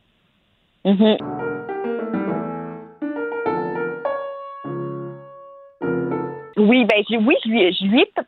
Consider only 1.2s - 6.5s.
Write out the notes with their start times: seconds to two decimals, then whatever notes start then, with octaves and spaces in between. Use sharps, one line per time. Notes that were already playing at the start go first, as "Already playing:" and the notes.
Already playing: E1 D2 D3
1.39 A#4
1.69 G4
1.84 A#3
1.99 A3
2.14 G3
2.28 E2 E3 A3
3.02 D4
3.16 A#4
3.32 A#4
3.45 F1 E2 D3 F3 A4
3.75 A#4
4.05 C#5
4.64 C#2 C#3 F3
5.81 F1 F2 C#3 F3 A#4
6.11 A4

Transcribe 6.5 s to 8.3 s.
Oui, ben je- oui, je lui, je lui ai